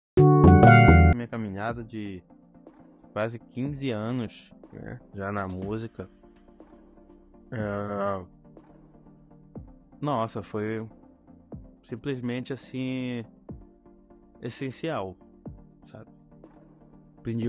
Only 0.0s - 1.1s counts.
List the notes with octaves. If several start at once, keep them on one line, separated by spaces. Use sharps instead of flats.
D3 F#4
F2 G3 F#5
A#2 F5 F#5
E2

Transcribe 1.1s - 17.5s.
minha caminhada de quase 15 anos né, já na música. É... Nossa, foi simplesmente assim essencial, sabe? Aprendi